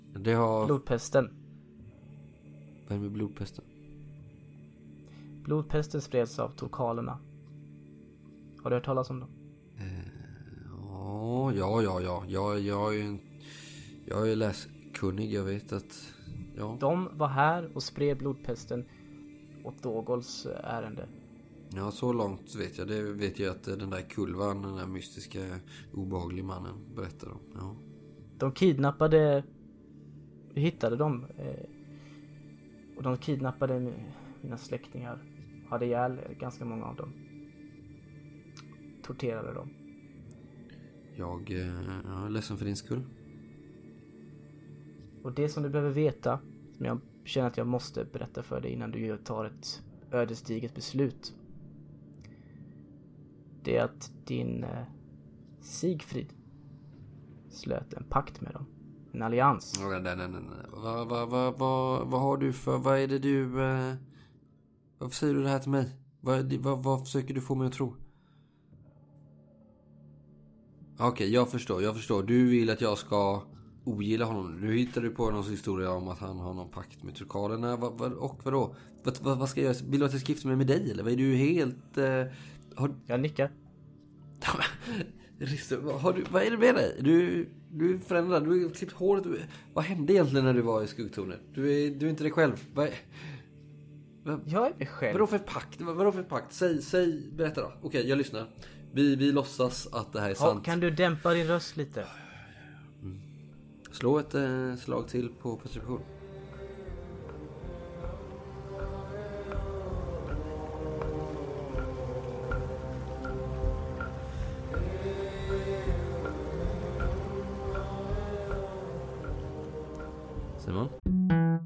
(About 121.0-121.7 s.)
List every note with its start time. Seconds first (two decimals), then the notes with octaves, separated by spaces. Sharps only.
121.06 F#3
121.30 E3